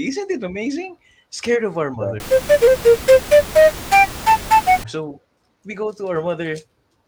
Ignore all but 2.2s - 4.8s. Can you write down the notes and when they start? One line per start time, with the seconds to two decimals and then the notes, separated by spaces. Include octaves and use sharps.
2.31 C5
2.49 D5
2.62 A#4
2.67 C5
2.85 A#4
3.08 C5
3.31 D5
3.55 D#5
3.92 G5
4.27 A5
4.51 A5
4.67 F#5